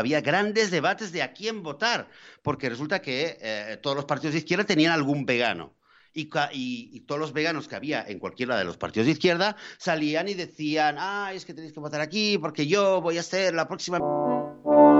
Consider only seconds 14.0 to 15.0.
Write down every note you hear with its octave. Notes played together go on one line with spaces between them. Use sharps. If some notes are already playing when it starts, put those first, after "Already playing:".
Already playing: F2 D3
B3
D2 D3 D4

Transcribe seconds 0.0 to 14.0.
Había grandes debates de a quién votar. Porque resulta que eh, todos los partidos de izquierda tenían algún vegano. Y, todos los veganos que había en cualquiera de los partidos de izquierda salían y decían, ah, es que tenéis que votar aquí porque yo voy a ser la próxima